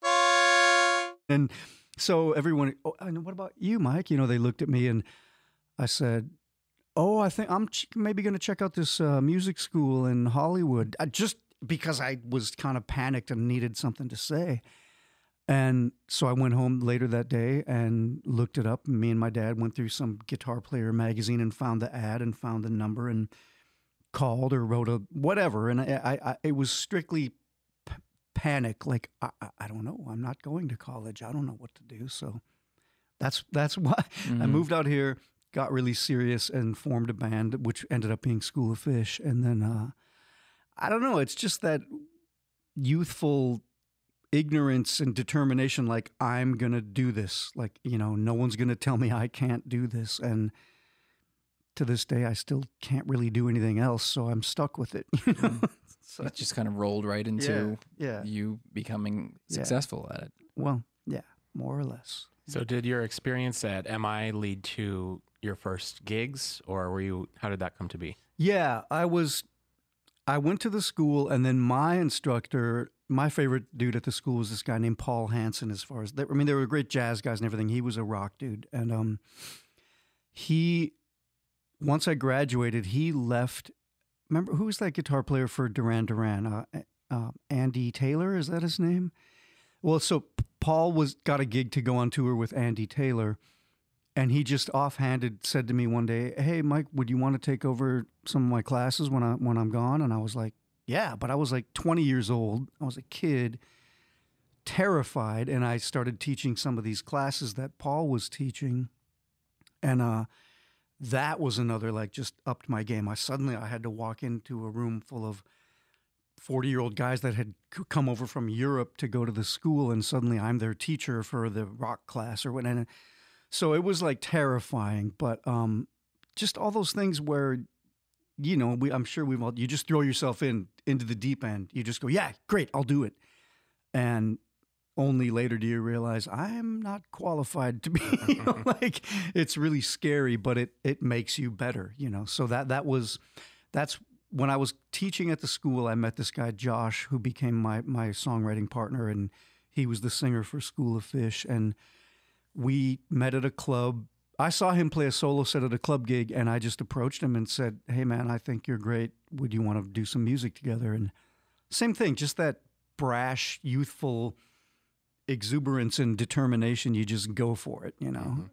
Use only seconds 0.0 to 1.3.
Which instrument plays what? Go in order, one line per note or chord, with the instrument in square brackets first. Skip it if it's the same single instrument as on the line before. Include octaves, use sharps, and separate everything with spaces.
[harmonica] F4 C#5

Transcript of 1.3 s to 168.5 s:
And so everyone, oh, and what about you, Mike? You know, they looked at me, and I said, "Oh, I think I'm ch- maybe going to check out this uh, music school in Hollywood." I just because I was kind of panicked and needed something to say. And so I went home later that day and looked it up. Me and my dad went through some guitar player magazine and found the ad and found the number and called or wrote a whatever. And I, I, I it was strictly p- panic. Like I, I- I don't know. I'm not going to college. I don't know what to do. So that's that's why I moved out here, got really serious, and formed a band, which ended up being School of Fish. And then uh, I don't know. It's just that youthful ignorance and determination like i'm gonna do this like you know no one's gonna tell me i can't do this and to this day i still can't really do anything else so i'm stuck with it you know? It just kind of rolled right into yeah you becoming Yeah. successful at it. well yeah more or less So, did your experience at MI lead to your first gigs, or were you? How did that come to be? Yeah, I was. I went to the school, and then my instructor, my favorite dude at the school was this guy named Paul Hansen. As far as I mean, they were great jazz guys and everything. He was a rock dude, and um, he once I graduated, he left. Remember who was that guitar player for Duran Duran? Uh, uh, Andy Taylor is that his name? Well, so Paul was got a gig to go on tour with Andy Taylor. And he just offhanded said to me one day, "Hey, Mike, would you want to take over some of my classes when I when I'm gone?" And I was like, "Yeah," but I was like 20 years old. I was a kid, terrified, and I started teaching some of these classes that Paul was teaching, and uh, that was another like just upped my game. I suddenly I had to walk into a room full of 40 year old guys that had come over from Europe to go to the school, and suddenly I'm their teacher for the rock class or whatever. So it was like terrifying, but um, just all those things where, you know, we, I'm sure we've all, you just throw yourself in into the deep end. You just go, yeah, great, I'll do it. And only later do you realize I'm not qualified to be you know, like it's really scary, but it it makes you better, you know. So that that was that's when I was teaching at the school, I met this guy Josh, who became my my songwriting partner, and he was the singer for School of Fish. And we met at a club. I saw him play a solo set at a club gig, and I just approached him and said, "Hey, man, I think you're great. Would you want to do some music together?" And same thing, just that brash, youthful exuberance and determination. You just go for it, you know.